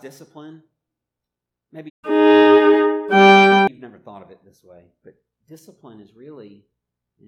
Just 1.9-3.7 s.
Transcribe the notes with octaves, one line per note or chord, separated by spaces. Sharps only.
D#4 G#4
G3 G5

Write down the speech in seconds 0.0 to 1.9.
discipline, maybe